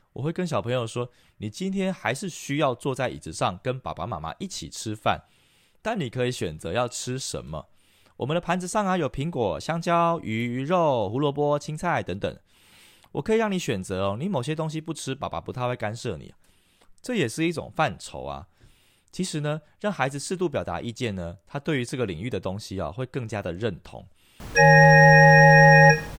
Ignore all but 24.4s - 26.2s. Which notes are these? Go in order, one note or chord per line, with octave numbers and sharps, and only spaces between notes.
D#3 C#5 G#5 A#6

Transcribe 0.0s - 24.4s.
我会跟小朋友说，你今天还是需要坐在椅子上跟爸爸妈妈一起吃饭，但你可以选择要吃什么。我们的盘子上啊有苹果、香蕉、鱼鱼肉、胡萝卜、青菜等等，我可以让你选择哦。你某些东西不吃，爸爸不太会干涉你，这也是一种范畴啊。其实呢，让孩子适度表达意见呢，他对于这个领域的东西啊，会更加的认同。